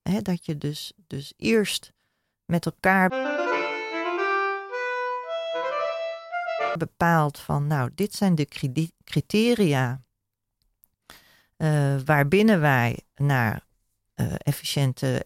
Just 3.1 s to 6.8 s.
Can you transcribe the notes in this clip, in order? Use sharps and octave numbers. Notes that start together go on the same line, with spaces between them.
C4
D4
F4
B4
D4 F4 A4
E4
F4
G4
B4
E5
B4
C5
D5
E5
F5
E5
A4 D5 F5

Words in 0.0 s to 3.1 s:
dat je dus, dus eerst met elkaar